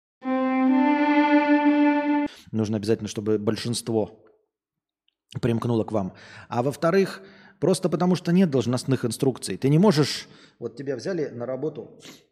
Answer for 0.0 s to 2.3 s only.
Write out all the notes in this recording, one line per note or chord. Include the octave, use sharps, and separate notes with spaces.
C4
D4
D4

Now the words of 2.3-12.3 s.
нужно обязательно, чтобы большинство примкнула к вам. А во-вторых, просто потому что нет должностных инструкций. Ты не можешь, вот тебя взяли на работу